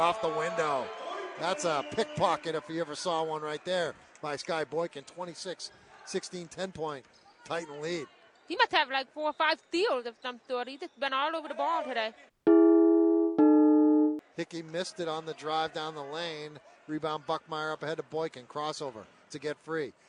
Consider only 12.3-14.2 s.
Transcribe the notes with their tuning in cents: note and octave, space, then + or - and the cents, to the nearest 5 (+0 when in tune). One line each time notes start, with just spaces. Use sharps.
E4 +10 G#4 +0
D#4 -40 A4 +0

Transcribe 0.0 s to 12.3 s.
off the window. That's a pickpocket if you ever saw one right there by Sky Boykin. 26 16 10 point Titan lead. He must have like four or five steals of some sort. He's just been all over the ball today.